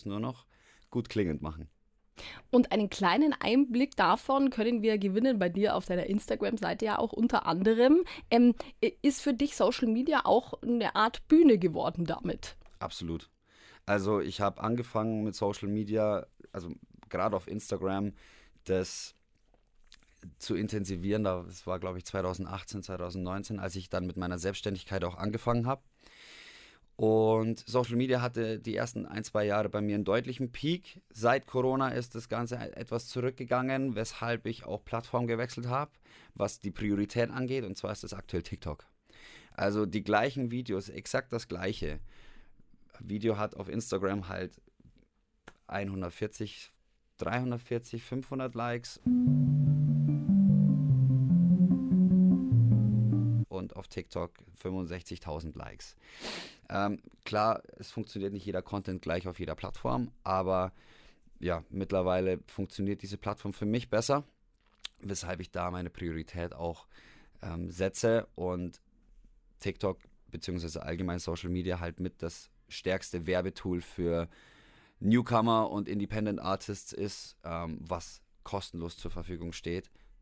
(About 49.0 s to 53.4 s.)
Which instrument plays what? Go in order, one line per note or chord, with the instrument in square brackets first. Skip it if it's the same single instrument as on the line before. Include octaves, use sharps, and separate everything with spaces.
[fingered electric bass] B3
D3
D3
D3
A#3
D4
G3
D3
C4
C3
C4
F3
F#3
C4
F#3
F#3
C4
A#2
G#3
A#2
D4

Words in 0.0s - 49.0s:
nur noch gut klingend machen. Und einen kleinen Einblick davon können wir gewinnen bei dir auf deiner Instagram-Seite ja auch unter anderem. Ähm, ist für dich Social Media auch eine Art Bühne geworden damit? Absolut. Also ich habe angefangen mit Social Media, also gerade auf Instagram, das zu intensivieren. Das war, glaube ich, 2018, 2019, als ich dann mit meiner Selbstständigkeit auch angefangen habe. Und Social Media hatte die ersten ein, zwei Jahre bei mir einen deutlichen Peak. Seit Corona ist das Ganze etwas zurückgegangen, weshalb ich auch Plattform gewechselt habe, was die Priorität angeht. Und zwar ist das aktuell TikTok. Also die gleichen Videos, exakt das gleiche. Video hat auf Instagram halt 140, 340, 500 Likes